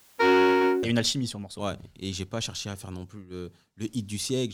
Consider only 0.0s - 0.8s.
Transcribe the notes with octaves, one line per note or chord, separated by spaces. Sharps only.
C#4 F#4 A#4